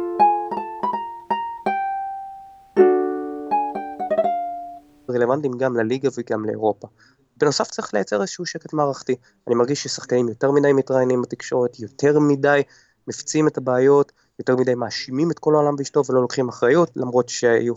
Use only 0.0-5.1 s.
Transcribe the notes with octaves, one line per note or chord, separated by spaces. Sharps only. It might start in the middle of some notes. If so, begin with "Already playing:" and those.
Already playing: F4 A4
G#5
A#5
A5
B5
A#5
A#5
G5
D4 F#4 A4
G#5
G5
F#5
D#5
E5
F5